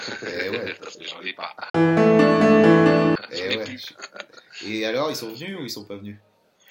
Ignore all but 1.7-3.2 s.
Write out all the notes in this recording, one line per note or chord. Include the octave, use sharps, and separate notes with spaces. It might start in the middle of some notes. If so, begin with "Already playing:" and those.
E3
A3
D4
A3
E3
D4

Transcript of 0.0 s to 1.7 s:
Et ouais. Parce que j'en ai pas.